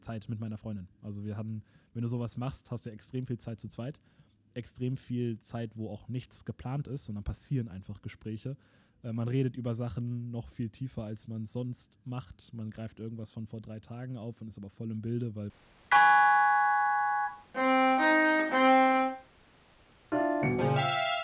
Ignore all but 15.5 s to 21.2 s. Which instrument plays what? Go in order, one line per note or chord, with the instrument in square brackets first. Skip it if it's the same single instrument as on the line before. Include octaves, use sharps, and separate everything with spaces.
[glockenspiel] G#5 B5 C#6 F#6 G#6 B6
[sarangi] C4
D#4
C4
[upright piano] D4 E4 F4
D#1 B2 C#7
[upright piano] A#2 C#3 [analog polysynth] F3
[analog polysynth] E5 F5 [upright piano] G5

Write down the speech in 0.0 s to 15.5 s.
Zeit mit meiner Freundin. Also wir hatten, wenn du sowas machst, hast du extrem viel Zeit zu zweit, extrem viel Zeit, wo auch nichts geplant ist, sondern passieren einfach Gespräche. Äh, man redet über Sachen noch viel tiefer, als man sonst macht. Man greift irgendwas von vor drei Tagen auf und ist aber voll im Bilde, weil